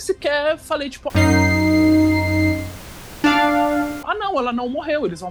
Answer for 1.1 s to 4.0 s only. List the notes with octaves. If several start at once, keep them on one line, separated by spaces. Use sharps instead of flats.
F#2 D#4 C7
D4 F5